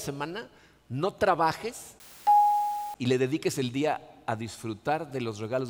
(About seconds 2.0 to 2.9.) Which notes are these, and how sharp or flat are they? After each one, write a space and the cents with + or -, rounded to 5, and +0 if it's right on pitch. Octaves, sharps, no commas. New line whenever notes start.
G#5 -5